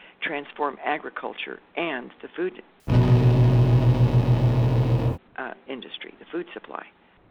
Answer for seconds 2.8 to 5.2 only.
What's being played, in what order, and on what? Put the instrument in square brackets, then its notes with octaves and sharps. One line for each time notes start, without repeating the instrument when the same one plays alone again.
[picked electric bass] F1 A#1 B2